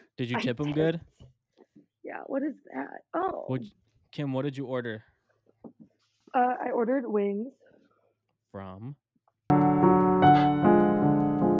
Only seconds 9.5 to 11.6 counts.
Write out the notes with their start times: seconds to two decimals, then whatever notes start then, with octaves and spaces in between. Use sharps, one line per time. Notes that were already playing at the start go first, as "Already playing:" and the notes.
Already playing: D3 F#3
9.83 F#3
10.22 D3 F#5
10.62 F3 G#3
11.02 D3
11.41 F3 G#3